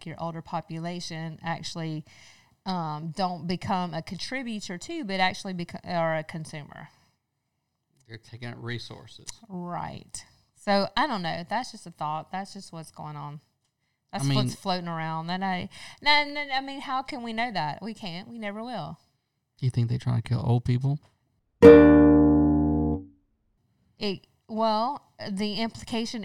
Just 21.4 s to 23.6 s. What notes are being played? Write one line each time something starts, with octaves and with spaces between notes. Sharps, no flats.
D#2 D4 A#4